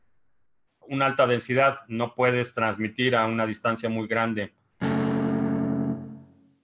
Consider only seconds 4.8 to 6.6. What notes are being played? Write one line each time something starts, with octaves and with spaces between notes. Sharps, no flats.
F#2 C#3 A3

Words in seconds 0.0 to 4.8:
una alta densidad. No puedes transmitir a una distancia muy grande